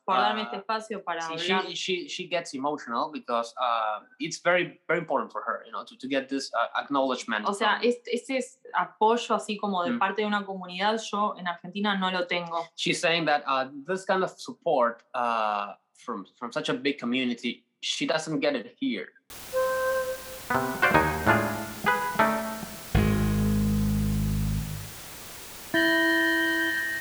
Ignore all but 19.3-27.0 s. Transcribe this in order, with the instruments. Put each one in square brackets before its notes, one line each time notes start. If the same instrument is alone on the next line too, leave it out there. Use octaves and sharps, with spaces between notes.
[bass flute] C5
[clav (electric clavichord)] C3 B3
F#4 C5 D5 F5
D#2 D#4 G#5
A2 G#3 D4 F4 G#4
G#4 B4
A3 C#4 D#4 D5
[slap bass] G#1 G#3
[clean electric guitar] E4 [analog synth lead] G6 [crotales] A6 A#6 F#7